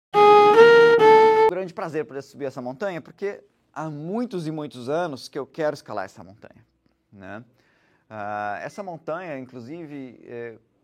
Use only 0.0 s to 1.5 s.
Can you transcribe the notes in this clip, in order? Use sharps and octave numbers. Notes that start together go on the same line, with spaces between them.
G#4
A#4
A4